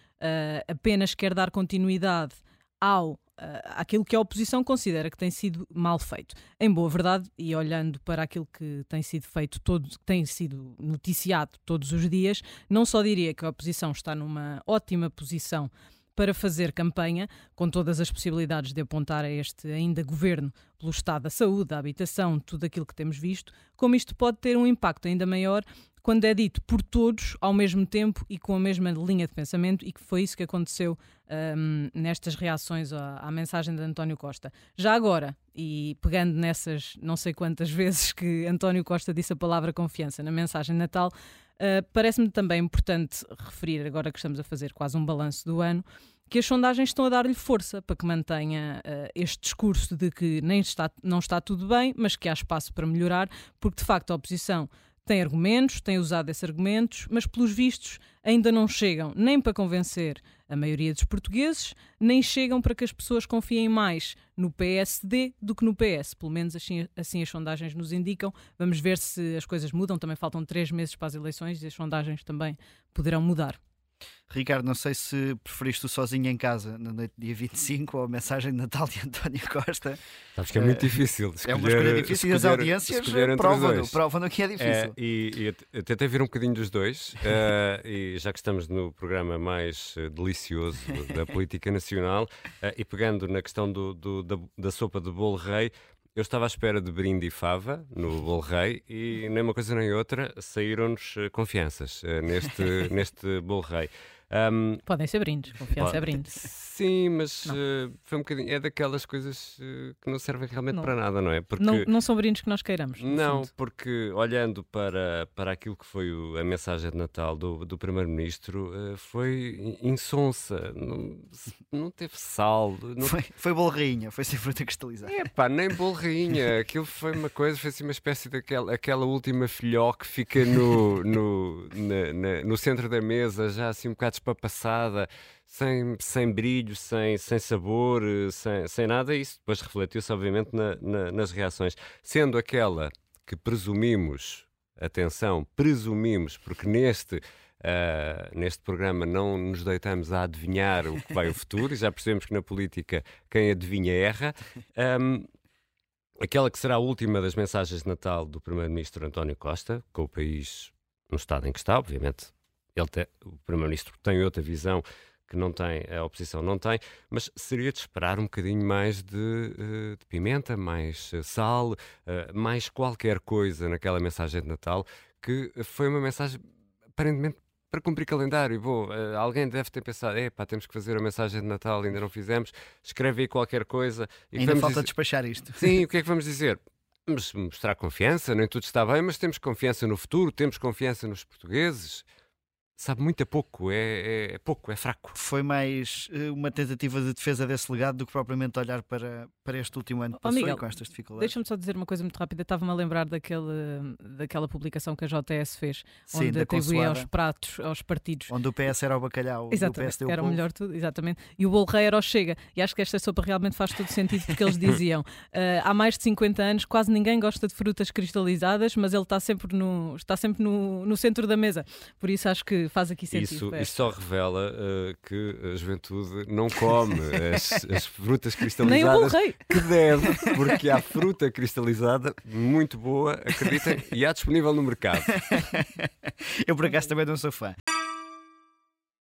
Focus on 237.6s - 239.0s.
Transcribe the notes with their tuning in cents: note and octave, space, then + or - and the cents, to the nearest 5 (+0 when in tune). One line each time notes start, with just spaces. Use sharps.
E4 -40 D6 +0